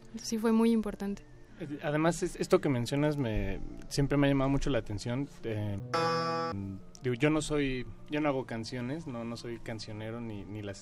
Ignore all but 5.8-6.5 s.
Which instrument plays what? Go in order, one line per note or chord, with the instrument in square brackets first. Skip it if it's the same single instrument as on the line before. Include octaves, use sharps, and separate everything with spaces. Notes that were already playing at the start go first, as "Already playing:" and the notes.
Already playing: [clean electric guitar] B2
[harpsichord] E3